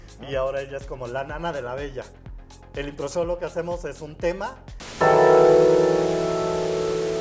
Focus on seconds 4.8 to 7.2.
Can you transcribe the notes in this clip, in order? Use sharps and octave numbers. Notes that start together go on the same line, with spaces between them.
D#3 E3 F#3 A4